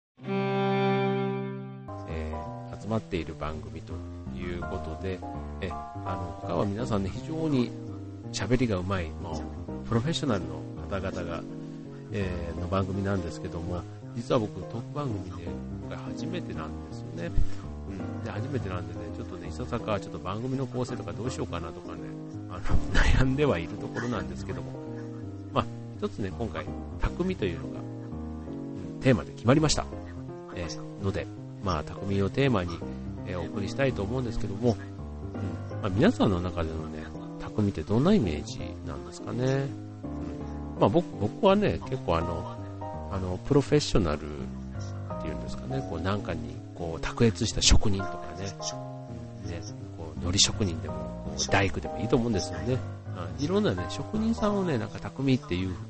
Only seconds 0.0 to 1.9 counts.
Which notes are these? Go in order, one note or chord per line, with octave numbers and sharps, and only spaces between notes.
C3 G3